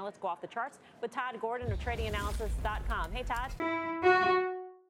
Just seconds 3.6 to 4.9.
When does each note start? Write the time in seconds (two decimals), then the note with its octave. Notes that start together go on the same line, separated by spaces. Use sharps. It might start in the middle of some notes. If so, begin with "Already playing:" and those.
Already playing: E4
4.04 F#4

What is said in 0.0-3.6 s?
Let's go off the charts with Todd Gordon of TradingAnalysis.com. Hey, Todd.